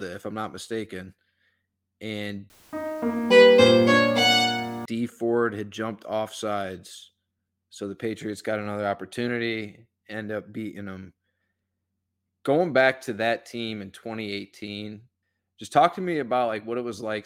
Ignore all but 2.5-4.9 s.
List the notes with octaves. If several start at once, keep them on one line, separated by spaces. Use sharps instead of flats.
D#4
A#3
G3 B4
A#2 C5
D4 C#5
A#3 F#5